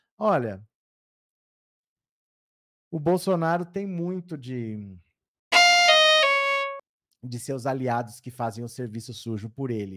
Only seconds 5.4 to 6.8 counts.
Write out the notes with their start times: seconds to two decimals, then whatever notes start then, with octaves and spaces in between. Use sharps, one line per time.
5.52 F5
5.88 D#5
6.23 C#5